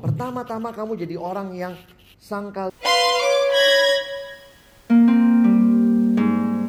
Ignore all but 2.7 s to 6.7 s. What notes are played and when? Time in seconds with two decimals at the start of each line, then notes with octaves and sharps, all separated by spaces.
2.83 B4 F5 C6
3.21 C#5 D6
3.52 B5 G#6 A#6
4.90 A#3
5.08 C4
5.44 G3
6.17 G#2